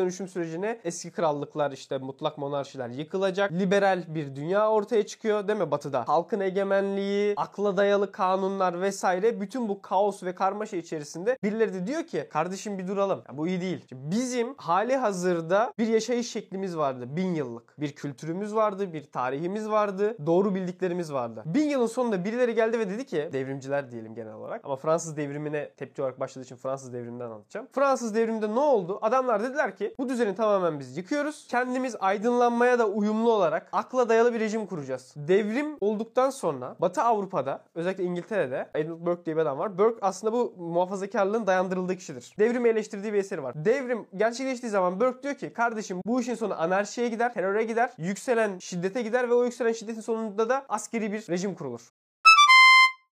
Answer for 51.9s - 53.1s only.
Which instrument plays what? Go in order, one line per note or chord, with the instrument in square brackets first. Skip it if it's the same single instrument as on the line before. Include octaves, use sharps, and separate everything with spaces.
[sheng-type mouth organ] E6
D6
C6